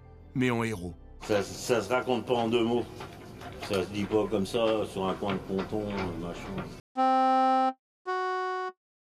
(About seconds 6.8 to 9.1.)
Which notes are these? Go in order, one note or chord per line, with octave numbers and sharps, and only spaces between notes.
C4
F#4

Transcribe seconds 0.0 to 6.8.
mais en héros. Ça, ça se raconte pas en deux mots. Ça se dit pas comme ça sur un coin de ponton, machin.